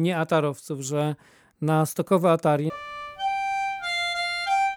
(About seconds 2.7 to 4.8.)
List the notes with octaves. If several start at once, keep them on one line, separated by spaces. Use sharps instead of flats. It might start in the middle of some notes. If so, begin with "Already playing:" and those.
Already playing: D5
G5
F5
F5
G5